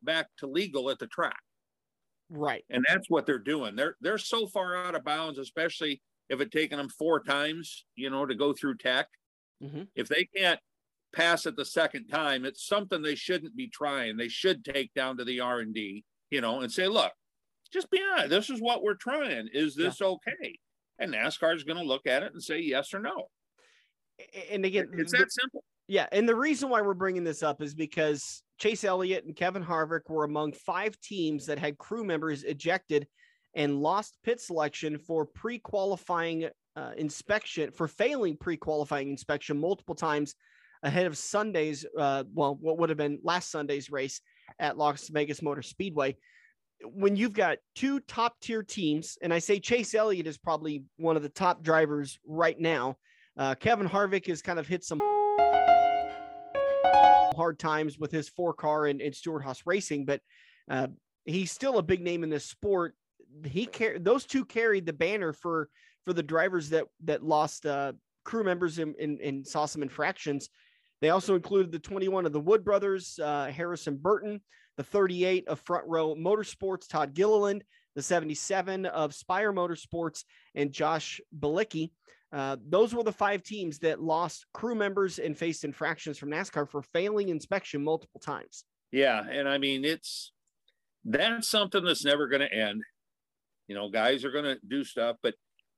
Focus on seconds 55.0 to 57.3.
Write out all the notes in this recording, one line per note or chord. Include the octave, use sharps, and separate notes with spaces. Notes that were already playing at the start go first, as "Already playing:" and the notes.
Already playing: G#4
F5
F#5
F5
C#5
F#5
G#5
F#5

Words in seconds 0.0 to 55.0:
back to legal at the track. Right. And that's what they're doing. They're they're so far out of bounds, especially if it taken them four times, you know, to go through tech. Mhm. If they can't pass it the second time, it's something they shouldn't be trying. They should take down to the R and D, you know, and say, look, just be honest. This is what we're trying. Is this yeah. okay? And NASCAR is going to look at it and say yes or no. And again, it's that simple. Yeah, and the reason why we're bringing this up is because Chase Elliott and Kevin Harvick were among five teams that had crew members ejected and lost pit selection for pre-qualifying uh, inspection for failing pre-qualifying inspection multiple times ahead of Sunday's uh, well what would have been last Sunday's race at Las Vegas Motor Speedway. When you've got two top tier teams, and I say Chase Elliott is probably one of the top drivers right now uh, Kevin Harvick has kind of hit some